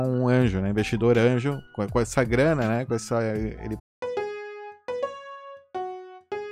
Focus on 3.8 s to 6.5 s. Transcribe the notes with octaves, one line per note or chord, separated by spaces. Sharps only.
B4
G#4
B4
C#5
F#4
G#4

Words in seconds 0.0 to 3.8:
um anjo, né? Investidor anjo. Com, com essa grana, né? Com essa, ele